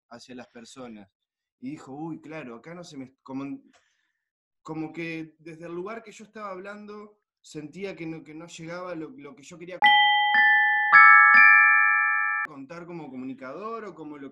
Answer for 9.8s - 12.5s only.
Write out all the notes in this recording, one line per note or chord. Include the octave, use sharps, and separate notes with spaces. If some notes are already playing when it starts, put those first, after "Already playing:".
G#5 B6 G7
A6 B6
D6 E6 G#6 A6 C#7
A6 D7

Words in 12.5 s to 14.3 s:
contar como comunicador o como lo